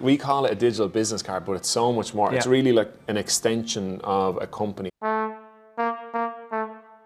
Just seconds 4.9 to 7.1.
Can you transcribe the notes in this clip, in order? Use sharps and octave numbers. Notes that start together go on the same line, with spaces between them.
A3
A#3
A#3
A3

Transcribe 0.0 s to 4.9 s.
We call it a digital business card, but it's so much more. It's really like an extension of a company.